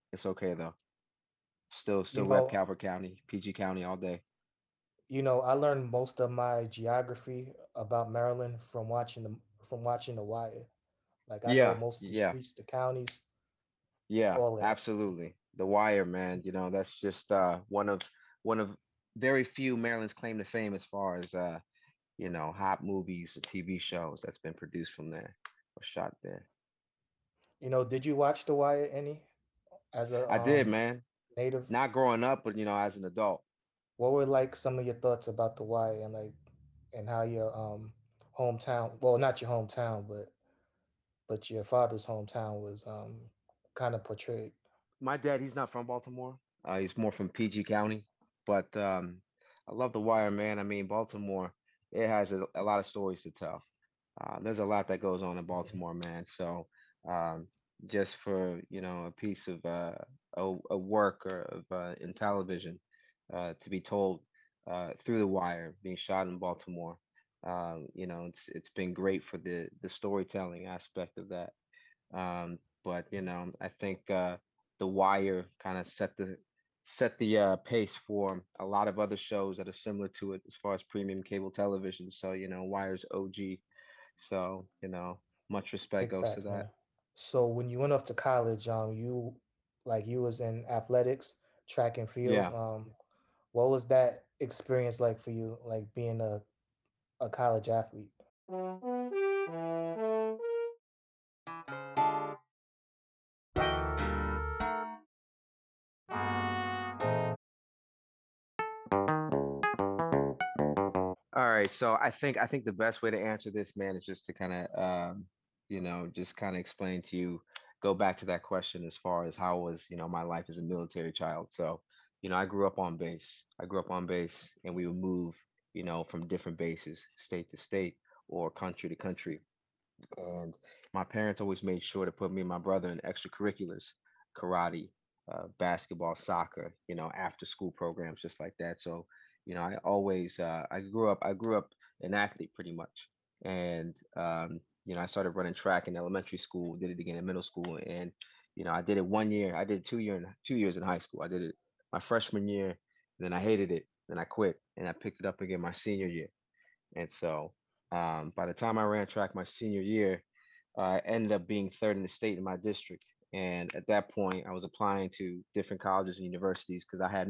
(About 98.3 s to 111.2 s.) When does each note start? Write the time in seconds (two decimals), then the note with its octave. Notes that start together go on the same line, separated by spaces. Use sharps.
98.49 F#3
98.83 B3
99.12 G4
99.48 E3
99.96 A3
100.40 A#4
101.47 E3
101.68 C#3 C5
101.97 D3 G#3 F4 G4 A5
103.56 D2 E3 F4 F#4 A4 A#4 D#5 G5
103.97 G2 A#2 G3
104.60 A3 D#4 F#5 A#5
106.11 G2 G#3 A#3 B3 F#4
107.00 A#2 E3 G#3 A3 C4 D#4
108.59 A4
108.92 G2
109.08 D#3
109.32 C#2
109.63 G#4
109.79 G2
109.99 E3
110.12 C#2
110.40 F#5
110.59 D2
110.77 G2
110.95 F#2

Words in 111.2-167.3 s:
All right, so I think I think the best way to answer this, man, is just to kind of, um, you know, just kind of explain to you, go back to that question as far as how was, you know, my life as a military child. So, you know, I grew up on base. I grew up on base, and we would move, you know, from different bases, state to state or country to country. And my parents always made sure to put me and my brother in extracurriculars, karate, uh, basketball, soccer, you know, after school programs, just like that. So, you know, I always, uh, I grew up, I grew up an athlete pretty much. And, um, you know, I started running track in elementary school, did it again in middle school. And, you know, I did it one year, I did two year and two years in high school. I did it my freshman year, then I hated it, then I quit and I picked it up again my senior year. And so um, by the time I ran track my senior year, uh, I ended up being third in the state in my district. And at that point, I was applying to different colleges and universities because I had